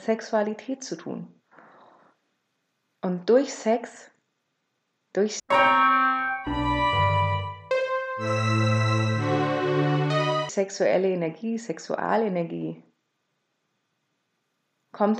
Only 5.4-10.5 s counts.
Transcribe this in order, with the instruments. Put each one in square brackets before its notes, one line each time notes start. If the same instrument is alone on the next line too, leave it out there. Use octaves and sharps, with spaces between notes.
[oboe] C4 [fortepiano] C#5 A#5 [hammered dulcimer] G5 C#6
[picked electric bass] B1 D4 [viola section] D5 B5
[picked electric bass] G2 D3 D#3
[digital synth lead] C5
[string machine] A2 E6 B6
D3 F#4
[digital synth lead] D#5 [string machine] B5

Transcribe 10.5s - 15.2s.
sexuelle Energie, Sexualenergie, kommt